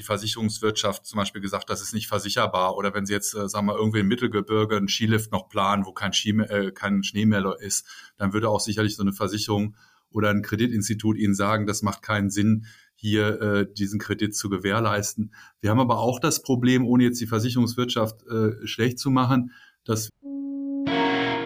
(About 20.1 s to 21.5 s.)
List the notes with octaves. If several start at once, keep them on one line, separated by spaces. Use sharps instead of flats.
C#4
A#3 E4 F#4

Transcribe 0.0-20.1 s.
Versicherungswirtschaft zum Beispiel gesagt, das ist nicht versicherbar. Oder wenn sie jetzt, äh, sagen wir, irgendwie im Mittelgebirge einen Skilift noch planen, wo kein, Ski, äh, kein Schnee mehr ist, dann würde auch sicherlich so eine Versicherung oder ein Kreditinstitut ihnen sagen, das macht keinen Sinn, hier äh, diesen Kredit zu gewährleisten. Wir haben aber auch das Problem, ohne jetzt die Versicherungswirtschaft äh, schlecht zu machen, dass